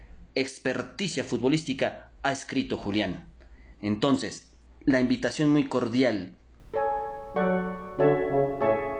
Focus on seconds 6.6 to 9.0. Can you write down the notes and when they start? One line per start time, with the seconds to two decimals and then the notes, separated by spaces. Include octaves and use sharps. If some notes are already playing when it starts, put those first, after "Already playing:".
6.74 A4 C#5 G#5
7.36 F#3 A4 D5 F#5 C#6
7.98 D3 C#4 F#4 C#5 E5 A5
8.30 C#3
8.61 A2 G#4 C#5 E5 A5 C#6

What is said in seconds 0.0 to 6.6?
experticia futbolística ha escrito Julián. Entonces, la invitación muy cordial